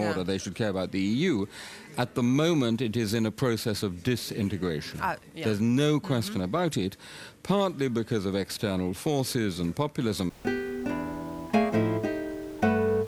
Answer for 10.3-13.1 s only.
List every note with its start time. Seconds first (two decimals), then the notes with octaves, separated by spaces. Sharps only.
10.45 B3 G4
10.86 E2 D4
11.53 A3 A#3 G#4 D5 F5 G#5
11.72 A2 F3 A3 D#4 E4
12.03 D#4 G4
12.62 G2 A3 A4 B4 F#5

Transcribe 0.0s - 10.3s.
Yeah. order, they should care about the EU. At the moment, it is in a process of disintegration. Ah, yeah. There's no mm-hmm. question about it, partly because of external forces and populism